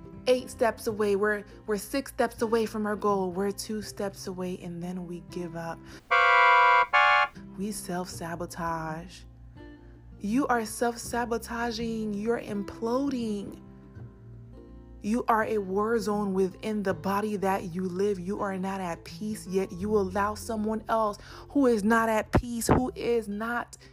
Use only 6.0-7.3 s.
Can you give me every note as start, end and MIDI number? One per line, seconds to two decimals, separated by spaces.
6.11 6.82 71
6.11 6.82 72
6.11 6.82 77
6.11 6.82 83
6.11 6.82 85
6.11 6.82 86
6.93 7.24 74
6.93 7.24 78
6.93 7.24 80
6.93 7.24 84
6.93 7.24 85
6.93 7.24 89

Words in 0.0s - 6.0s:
8 steps away. We're we're 6 steps away from our goal. We're 2 steps away and then we give up.